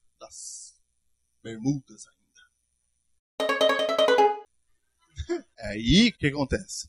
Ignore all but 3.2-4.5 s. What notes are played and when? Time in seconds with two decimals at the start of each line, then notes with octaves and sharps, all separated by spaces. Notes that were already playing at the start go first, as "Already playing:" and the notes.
3.40 D#5
3.49 C#5
3.61 D#5
3.69 C#5
3.79 D#5
3.89 E5
3.98 D#5
4.08 B4
4.18 G#4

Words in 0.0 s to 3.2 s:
das bermudas.